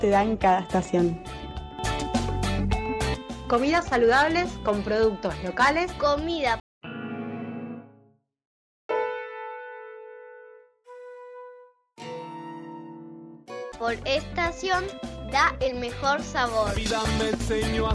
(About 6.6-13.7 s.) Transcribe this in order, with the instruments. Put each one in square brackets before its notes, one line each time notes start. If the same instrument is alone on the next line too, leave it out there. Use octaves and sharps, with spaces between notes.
[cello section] A2 C#3 [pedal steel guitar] E3 A#3 B3
[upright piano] A4 B4
[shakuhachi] B4
[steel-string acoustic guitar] D#2 D3 E3 [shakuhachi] A#5
[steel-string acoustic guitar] F#4 B4 [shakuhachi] C#5